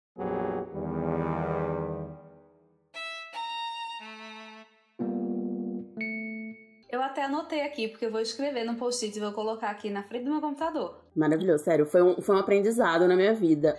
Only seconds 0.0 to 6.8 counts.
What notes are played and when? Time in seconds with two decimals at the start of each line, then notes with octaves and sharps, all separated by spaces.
0.18 A#1 F2 F#3 B3 G4 G#4
0.74 E2 D#3 G3
2.94 E5
3.32 A#5
4.01 A3
4.99 G3 A#3 B3 F4
5.97 A3 C#7